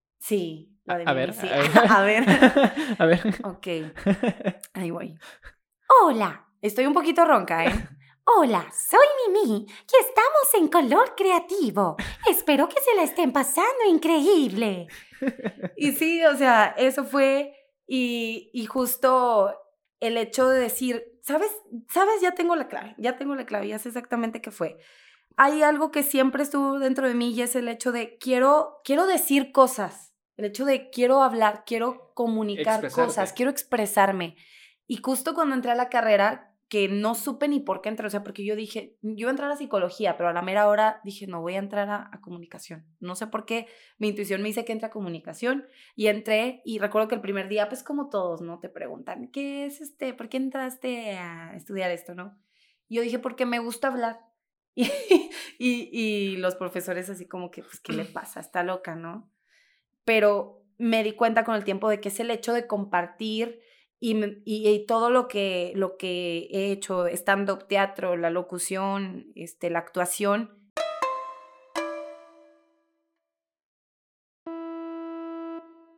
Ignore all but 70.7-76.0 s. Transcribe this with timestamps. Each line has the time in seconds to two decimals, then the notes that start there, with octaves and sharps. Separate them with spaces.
70.77 D#5 E5
71.02 C5
71.76 E4 D5
74.46 E4